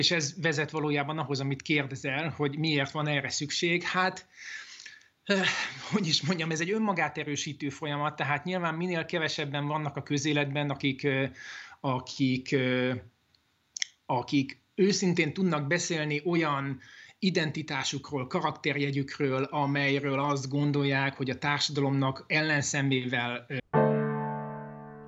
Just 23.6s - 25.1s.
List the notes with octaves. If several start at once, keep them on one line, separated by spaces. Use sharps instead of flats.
D3 A3 A4 C5 D#5